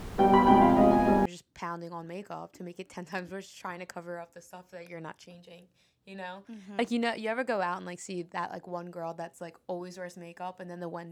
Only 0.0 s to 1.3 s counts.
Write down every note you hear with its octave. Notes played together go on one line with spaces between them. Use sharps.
B2 G3 G5
B5
C3 F3 G#3 G5
F5
B2 G#3 D#5
G#5
B2 G3 G#5